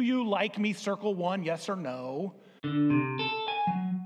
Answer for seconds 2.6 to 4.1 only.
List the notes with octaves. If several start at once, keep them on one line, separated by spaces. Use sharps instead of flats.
D3
C3
A4
G#5
F#3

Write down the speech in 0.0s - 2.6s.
you like me? Circle one, yes or no.